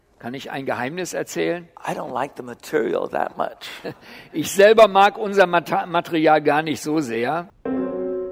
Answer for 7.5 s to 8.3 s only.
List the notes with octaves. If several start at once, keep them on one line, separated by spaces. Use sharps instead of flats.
C4
F#3 C#4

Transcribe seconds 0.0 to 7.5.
Kann ich ein Geheimnis erzählen? I don't like the material that much. Ich selber mag unser Material gar nicht so sehr.